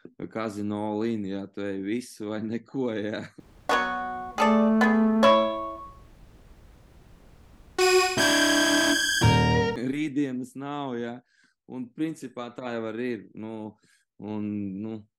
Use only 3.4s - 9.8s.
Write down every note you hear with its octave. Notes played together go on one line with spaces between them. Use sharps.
F#3 B3 F#4
A3 G#4 A4 D5
B3 G#4
E4 C#5
F#4 D#7
D4 E4 G6 G#6
D#1 A#4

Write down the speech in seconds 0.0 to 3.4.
kazino līnija, tu ej visu vai neko, jā.